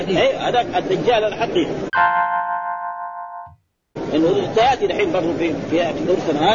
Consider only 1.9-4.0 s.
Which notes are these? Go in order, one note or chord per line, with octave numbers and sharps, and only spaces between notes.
F5 A5 A#5 C6 F#6 G6